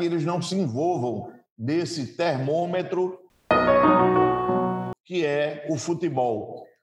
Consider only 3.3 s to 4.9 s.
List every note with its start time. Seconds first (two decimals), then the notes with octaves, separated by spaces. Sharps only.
3.51 B1 D#5
3.67 C#5
3.83 B2 F#3 D#4
3.99 F#4
4.16 B1 F#4
4.48 B2 F#3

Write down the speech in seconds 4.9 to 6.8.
que é o futebol.